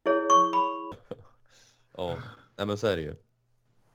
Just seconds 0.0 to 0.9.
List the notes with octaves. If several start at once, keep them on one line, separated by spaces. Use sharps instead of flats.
E4 G#4 C#5
C#6
B5